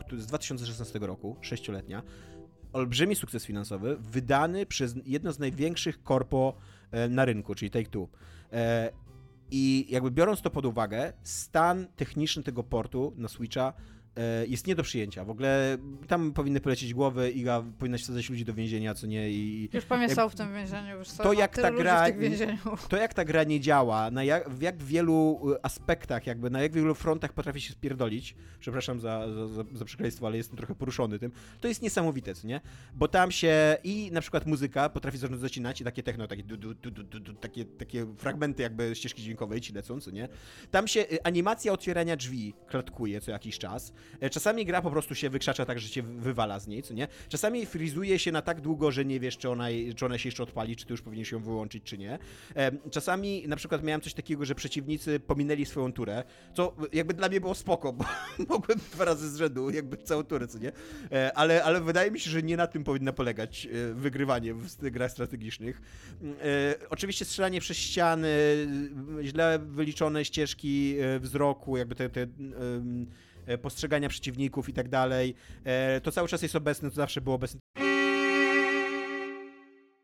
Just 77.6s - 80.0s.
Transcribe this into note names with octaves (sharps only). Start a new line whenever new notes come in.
C#4 G4